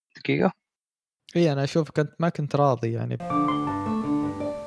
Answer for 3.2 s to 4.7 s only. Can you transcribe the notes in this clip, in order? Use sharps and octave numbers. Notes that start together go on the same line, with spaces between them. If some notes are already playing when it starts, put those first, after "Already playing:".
Already playing: F3
D3 D6
D2 C6
G2 A5
A3
D3
G2
D5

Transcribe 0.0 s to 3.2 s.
دقيقة. إي أنا أشوف كنت ما كنت راضي يعني